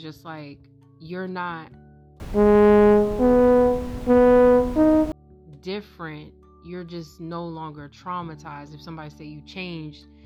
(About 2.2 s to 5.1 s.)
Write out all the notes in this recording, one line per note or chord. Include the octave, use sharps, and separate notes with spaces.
G#3
B3
B3
D#4